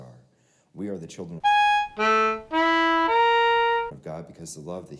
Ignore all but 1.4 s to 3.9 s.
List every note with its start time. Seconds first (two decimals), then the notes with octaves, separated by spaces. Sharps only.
1.45 G#5
1.99 A3
2.53 E4
3.08 A#4